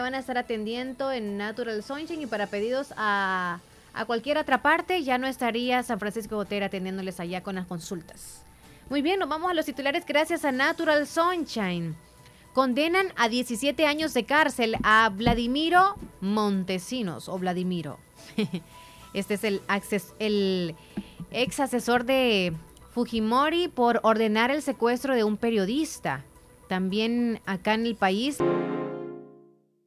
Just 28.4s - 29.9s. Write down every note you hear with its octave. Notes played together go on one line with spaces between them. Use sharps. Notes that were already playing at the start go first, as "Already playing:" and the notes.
Already playing: D3 F3 G#3 C4 F4